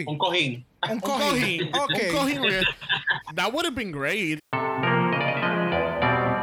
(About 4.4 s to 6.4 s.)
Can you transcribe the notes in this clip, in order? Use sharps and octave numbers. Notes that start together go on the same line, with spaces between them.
C3 A4
F3 A#3 A#4
C#3 D#5
D5
D#5
E5
F3 G#3 D#5
E2 D5
B2 G3 C4 D5